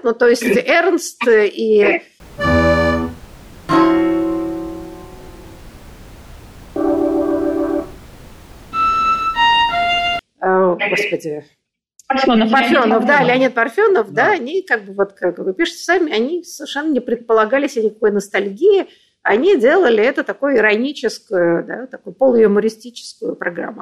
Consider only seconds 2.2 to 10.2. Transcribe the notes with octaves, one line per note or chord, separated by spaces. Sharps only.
E2 D5
F3 C4 E4 F#4 C#5
D4 E4 F#4 G4
E6
A#5
F5